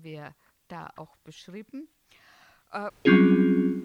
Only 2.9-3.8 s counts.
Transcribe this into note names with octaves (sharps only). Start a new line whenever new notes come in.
F#3 G3 C4 C#4 F4 G#4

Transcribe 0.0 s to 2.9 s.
wir da auch beschrieben. Äh,